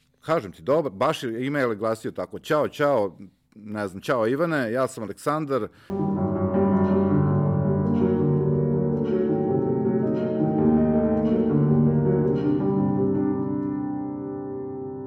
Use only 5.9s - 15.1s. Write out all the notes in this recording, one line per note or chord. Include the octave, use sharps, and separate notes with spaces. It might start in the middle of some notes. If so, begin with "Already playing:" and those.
Already playing: F#2 G3
D#3
F#2
F#2
G3
F#2
G3
D3
F#2
F#2
G3
A#3
F#3
D3
D#2
A#3
F#3
A3
F#3
D#3
C3
A3
F#3
D#4
A3
D#3
D#2
D#4
A3
A#3
F#3
D3
D#2
A#3
F#3
C3
D4
G3
C3
C3
D4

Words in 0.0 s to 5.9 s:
kažem ti, dobar, baš je email glasio tako, čao, čao, ne znam, čao Ivane, ja sam Aleksandar,